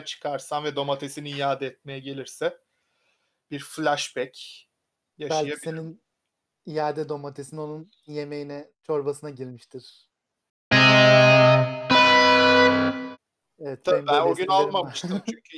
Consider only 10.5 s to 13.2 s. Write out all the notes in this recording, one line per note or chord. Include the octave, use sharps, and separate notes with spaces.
C3 D#5 G#5
C4 B4 D#5